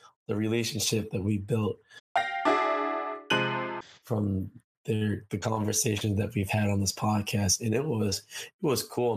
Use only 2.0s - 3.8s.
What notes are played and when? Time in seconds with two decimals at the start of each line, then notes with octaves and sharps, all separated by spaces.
2.16 F5 G5 A#6
2.45 D4 E4 F#4 G#4
3.30 C3 F3 G#3 F#6 D#7 F#7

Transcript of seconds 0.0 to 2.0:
the relationship that we built